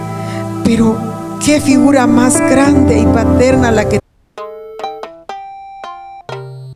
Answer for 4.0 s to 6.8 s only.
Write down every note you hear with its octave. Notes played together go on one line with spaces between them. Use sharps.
G#3 A4
D#3 G5
E3
G4 G5
F4
C3 G3 A#4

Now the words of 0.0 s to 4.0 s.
Pero qué figura más grande y paterna la que